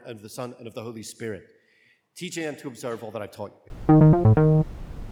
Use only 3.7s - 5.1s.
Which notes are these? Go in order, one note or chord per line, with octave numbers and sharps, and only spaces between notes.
D#3
D#3
F3
A2
D#3